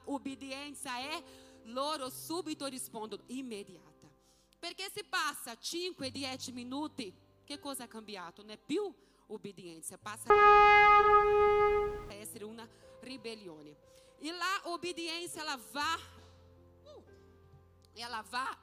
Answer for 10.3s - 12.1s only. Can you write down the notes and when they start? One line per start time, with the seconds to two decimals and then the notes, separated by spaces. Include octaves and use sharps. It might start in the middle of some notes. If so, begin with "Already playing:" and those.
Already playing: G#4
11.01 G#4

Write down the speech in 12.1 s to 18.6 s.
a essere una ribellione. E la obbedienza ela va ela vá